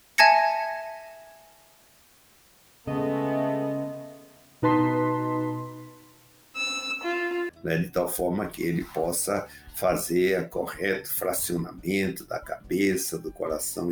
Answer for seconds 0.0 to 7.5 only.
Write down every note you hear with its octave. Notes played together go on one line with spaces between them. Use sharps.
E5 G#5 A5 G#6 A#6 C#7
C#3 G#3 A3 B3 D#5
B2 D#4 B4 A5 C6 B6
E6
F4